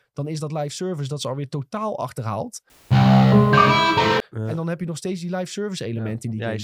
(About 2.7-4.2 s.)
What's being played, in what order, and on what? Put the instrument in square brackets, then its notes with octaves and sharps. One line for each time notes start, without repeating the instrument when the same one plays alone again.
[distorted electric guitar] C2
[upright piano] G#3
[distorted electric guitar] C#3 [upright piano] D6 G6
[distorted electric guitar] E4
[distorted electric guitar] A3 C4 [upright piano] A#5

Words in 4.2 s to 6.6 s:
Ja. En dan heb je nog steeds die live service elementen in die Ja, game je